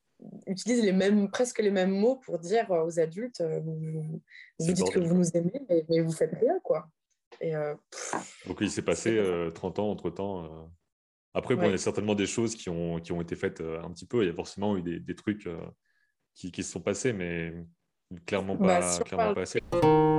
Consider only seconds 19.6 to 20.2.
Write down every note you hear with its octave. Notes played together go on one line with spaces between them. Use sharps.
F3
D#3